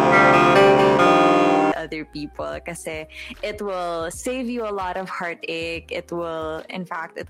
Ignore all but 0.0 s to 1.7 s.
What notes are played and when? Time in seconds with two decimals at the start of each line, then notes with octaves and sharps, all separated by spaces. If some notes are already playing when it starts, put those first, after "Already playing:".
Already playing: D2 C3 F3
0.11 G3
0.33 F3
0.55 G3
0.77 G3
0.99 G2 D#3 F3